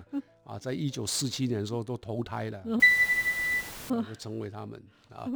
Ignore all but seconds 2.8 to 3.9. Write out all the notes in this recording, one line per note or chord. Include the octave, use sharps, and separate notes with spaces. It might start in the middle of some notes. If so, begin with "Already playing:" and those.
B6